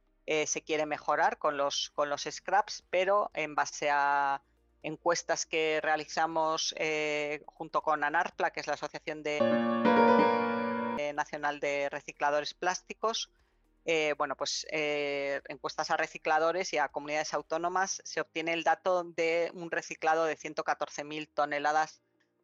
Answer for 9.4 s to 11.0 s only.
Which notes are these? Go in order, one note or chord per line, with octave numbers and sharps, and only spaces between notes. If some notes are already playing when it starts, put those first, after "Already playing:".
Already playing: A#2 C#5 D5
A#2
A#3 B4
A#4
B4
A#3